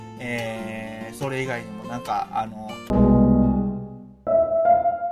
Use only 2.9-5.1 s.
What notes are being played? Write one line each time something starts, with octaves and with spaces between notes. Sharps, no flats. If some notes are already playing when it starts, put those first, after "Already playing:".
Already playing: C2 B2 G#3
E5
F5